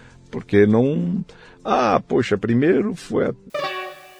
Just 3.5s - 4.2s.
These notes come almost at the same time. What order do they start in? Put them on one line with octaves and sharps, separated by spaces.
D5 C#5 F#4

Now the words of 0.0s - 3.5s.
porque não. Ah, poxa, primeiro foi